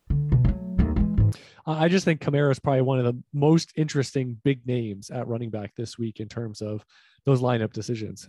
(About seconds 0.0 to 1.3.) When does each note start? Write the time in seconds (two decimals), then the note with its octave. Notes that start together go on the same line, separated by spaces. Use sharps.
0.10 D3
0.32 B2
0.44 F#3 A3
0.79 D#2 A3
0.96 E3 G#3
1.18 G#2 E3